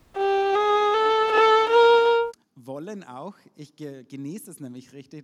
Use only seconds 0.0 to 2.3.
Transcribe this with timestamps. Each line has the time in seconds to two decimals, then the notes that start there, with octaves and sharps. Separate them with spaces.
0.17 G4
0.55 G#4
0.94 A4
1.32 A4
1.70 A#4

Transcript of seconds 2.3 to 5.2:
wollen auch. Ich genieße es nämlich richtig.